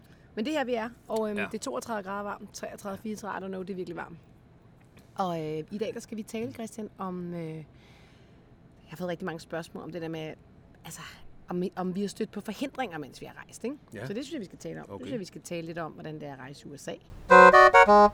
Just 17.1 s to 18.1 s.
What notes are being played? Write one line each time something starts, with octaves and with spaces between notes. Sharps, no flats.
F#3 B4 C5
F#4 D5 D#5
A#4 C#5 F#5
G#3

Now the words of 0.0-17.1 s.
Men det er her, vi er, og øhm, Ja. det er 32 grader varmt, 33, 34, I don't know, det er virkelig varmt. Og øh, i dag, der skal vi tale, Christian, om... Øh, jeg har fået rigtig mange spørgsmål om det der med, altså, om, om vi har stødt på forhindringer, mens vi har rejst, ikke? Ja. Så det synes jeg, vi skal tale om. Okay. Det synes jeg, vi skal tale lidt om, hvordan det er at rejse i USA.